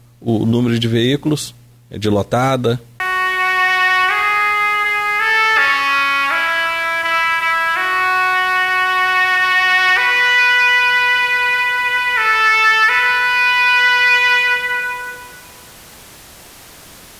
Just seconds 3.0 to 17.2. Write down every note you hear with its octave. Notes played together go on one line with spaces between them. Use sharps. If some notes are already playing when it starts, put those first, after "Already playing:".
Already playing: F#4
G#4
G#4
A4
C#4
E4
E4
E4
F#4
B4
A4
B4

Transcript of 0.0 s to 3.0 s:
o número de veículos é, de lotada,